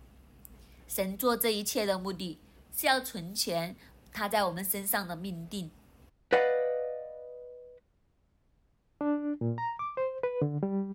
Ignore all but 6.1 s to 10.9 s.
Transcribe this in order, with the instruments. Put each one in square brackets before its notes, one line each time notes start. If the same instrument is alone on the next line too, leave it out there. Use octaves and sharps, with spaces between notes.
[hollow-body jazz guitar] B4 D5 D#5 F5 F#5
[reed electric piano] D4
A#2
A#5
D6
C5
B4
D3
G3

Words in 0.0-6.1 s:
神做这一切的目的是要存全他在我们身上的命定，